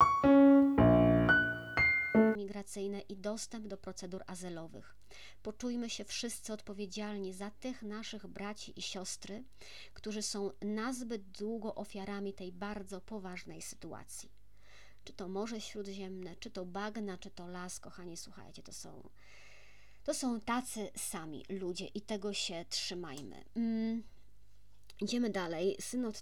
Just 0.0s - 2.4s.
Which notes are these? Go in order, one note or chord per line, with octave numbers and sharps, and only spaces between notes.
C#6
C#4
A#1
F#6
C7
A3